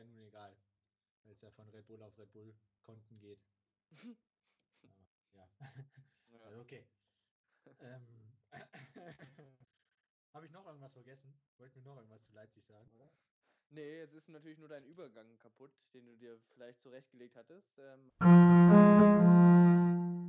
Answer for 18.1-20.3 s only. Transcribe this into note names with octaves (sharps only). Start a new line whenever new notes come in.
F3
G#3
F3